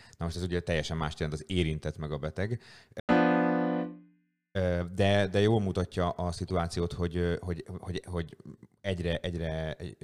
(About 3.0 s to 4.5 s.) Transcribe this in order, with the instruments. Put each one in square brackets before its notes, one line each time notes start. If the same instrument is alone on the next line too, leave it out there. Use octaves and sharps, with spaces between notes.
[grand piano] F3 B3 D4